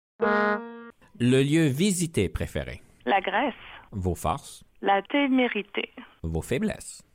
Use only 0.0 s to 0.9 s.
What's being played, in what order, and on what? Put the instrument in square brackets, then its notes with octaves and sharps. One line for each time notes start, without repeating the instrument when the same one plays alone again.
[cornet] G#3 [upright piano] A#3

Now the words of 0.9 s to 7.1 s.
Le lieu visité préféré? la Grèce, Vos forces? la témérité. Vos faiblesses?